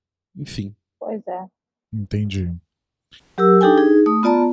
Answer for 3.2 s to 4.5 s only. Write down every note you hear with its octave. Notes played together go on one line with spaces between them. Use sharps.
F#3 G4 A#4 E6
D4 D#4 G4 A4 G5 G#5
D#4 G#4
A3 D#6
B3 F4 D5 A5 A#5